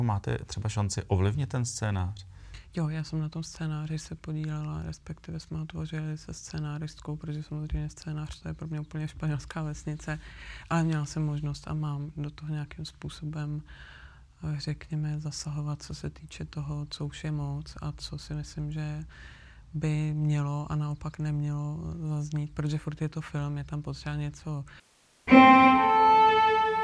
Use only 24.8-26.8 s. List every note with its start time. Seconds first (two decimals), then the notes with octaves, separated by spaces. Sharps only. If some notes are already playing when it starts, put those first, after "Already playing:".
25.29 C4
25.77 A4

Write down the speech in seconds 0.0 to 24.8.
Máte třeba šanci ovlivnit ten scénář? Jo, já jsem na tom scénáři se podílela, respektive jsme ho tvořili se scénáristkou, protože samozřejmě scénář to je pro mě úplně španělská vesnice, ale měla jsem možnost a mám do toho nějakým způsobem eh, řekněme, zasahovat, co se týče toho, co už je moc a co si myslím, že by mělo a naopak nemělo zaznít, protože furt je to film, je tam potřeba něco